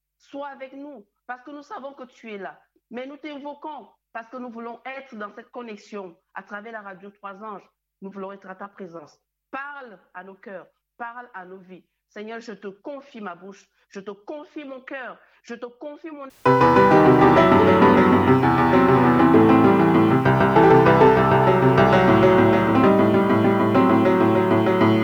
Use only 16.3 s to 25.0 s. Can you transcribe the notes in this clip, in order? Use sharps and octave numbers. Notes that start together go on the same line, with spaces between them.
C3 B4
E2 B4
G3 B4
D#3 G4
C3 F#4
E2 G4
F#3 E4
G2
A3
F#3
G2 B3
F#3
G2
C3
E2
E2
F#3 C4
C3
B3
E2
E3 C4
A2 A3
A2 C4
G3
E3
A2
C3
C2
C2
E3 A4
G4
C3 A4
C2 B4
C3 A4
C2
C2
F#3
C3
C2
F#3 F#4
A2
F#3
A2
F#3
A2
C4
G3 D#4
A2
G3
A2
G3
A2
F#3 C4
A2
F#3
A2
F#3
A2
F#3
A2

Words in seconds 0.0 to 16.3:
sois avec nous parce que nous savons que tu es là. Mais nous t'invoquons parce que nous voulons être dans cette connexion à travers la radio Trois Anges. Nous voulons être à ta présence. Parle à nos cœurs, parle à nos vies. Seigneur, je te confie ma bouche, je te confie mon cœur, je te confie mon